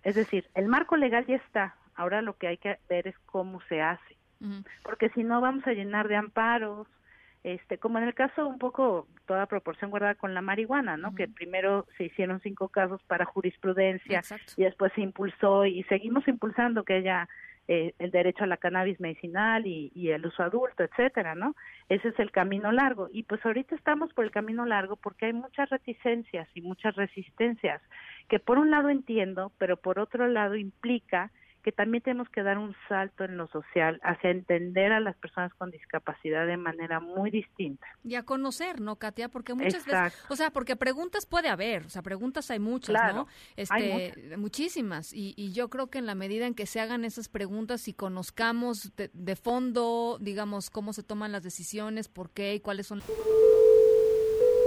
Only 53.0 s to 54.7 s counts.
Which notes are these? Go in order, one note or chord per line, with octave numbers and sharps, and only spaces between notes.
A4
A4
A4
B4
A4
B4